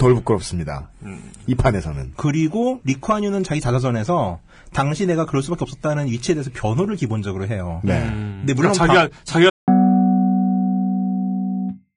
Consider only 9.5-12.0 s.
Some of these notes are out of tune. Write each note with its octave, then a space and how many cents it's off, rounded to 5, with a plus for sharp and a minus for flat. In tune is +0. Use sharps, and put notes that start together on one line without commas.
G3 -45 B3 +15 F#5 +0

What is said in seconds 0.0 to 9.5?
덜 부끄럽습니다. 이 판에서는. 그리고 리쿠아뉴는 자기 자서전에서 당시 내가 그럴 수밖에 없었다는 위치에 대해서 변호를 기본적으로 해요. 네. 근데 물론 그러니까 자기가 자기가